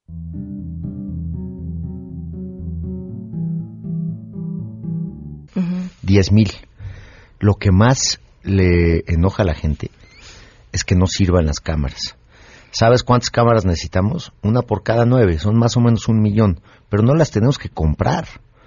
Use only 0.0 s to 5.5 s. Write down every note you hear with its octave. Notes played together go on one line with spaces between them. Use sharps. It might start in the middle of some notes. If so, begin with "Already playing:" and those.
E2
C3 G3 D4
E2
C3 G3 D4
E2
C3 F#3
E2
C3 F#3
E2
C3 F#3
E2
C3 F#3
A2
E3 G3
A2
E3 G3
A2
E3 G3
A2
E3 G3
D2